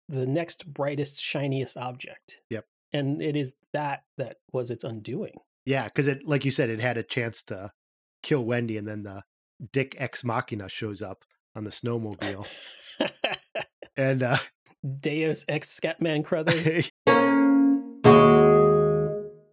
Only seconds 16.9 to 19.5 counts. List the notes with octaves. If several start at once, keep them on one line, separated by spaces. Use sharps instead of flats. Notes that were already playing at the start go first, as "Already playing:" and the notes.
A#3 C#4
D#2 G#3 F#4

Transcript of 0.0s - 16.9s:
the next brightest, shiniest object. Yep. And it is that that was its undoing. Yeah, because it, like you said, it had a chance to kill Wendy, and then the Dick Ex Machina shows up on the snowmobile, and uh, Deus ex Scatman Crothers.